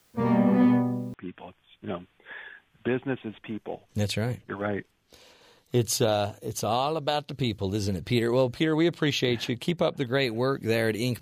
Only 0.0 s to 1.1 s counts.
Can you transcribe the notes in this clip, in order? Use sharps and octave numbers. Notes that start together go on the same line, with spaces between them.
B2 G3 A#3
B3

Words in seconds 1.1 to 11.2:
people. It's you know, business is people. That's right. You're right. It's uh, it's all about the people, isn't it, Peter? Well, Peter, we appreciate you. Keep up the great work there at Inc.